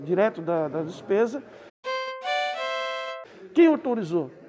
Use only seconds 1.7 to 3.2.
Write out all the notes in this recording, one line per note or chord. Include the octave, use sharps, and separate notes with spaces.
C5
D5 F#5
C5 E5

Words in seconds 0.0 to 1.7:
direto da, da despesa,